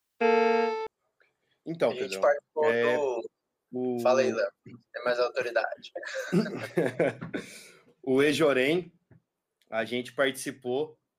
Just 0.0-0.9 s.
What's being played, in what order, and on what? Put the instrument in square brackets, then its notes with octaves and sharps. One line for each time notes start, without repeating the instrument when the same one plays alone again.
[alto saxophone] A#3 [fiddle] A4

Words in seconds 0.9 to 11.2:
Então, a gente participou é... do... o... Fala aí, Léo. Tem mais autoridade. o Ejorem, a gente participou